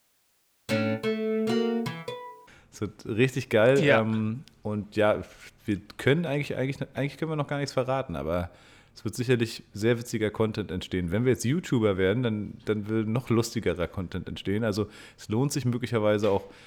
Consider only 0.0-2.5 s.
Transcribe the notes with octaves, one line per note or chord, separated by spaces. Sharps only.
A2 C#4 D4
A3
A#3 F#4
E3
B4